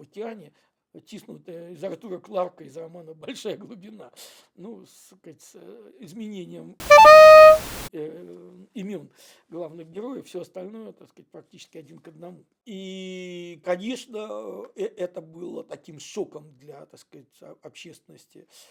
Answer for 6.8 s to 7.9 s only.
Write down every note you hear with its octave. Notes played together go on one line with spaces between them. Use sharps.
D5
A5
D#5